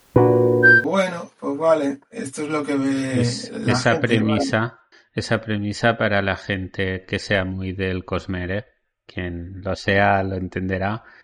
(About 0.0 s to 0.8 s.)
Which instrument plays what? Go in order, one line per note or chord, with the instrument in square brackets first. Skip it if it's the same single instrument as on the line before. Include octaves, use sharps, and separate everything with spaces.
[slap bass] A#2 [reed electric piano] D4 F#4 B4
[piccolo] G6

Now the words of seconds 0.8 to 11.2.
bueno, pues vale, esto es lo que ve Es- la esa gente, premisa, esa premisa para la gente que sea muy del Cosmere, quien lo sea lo entenderá,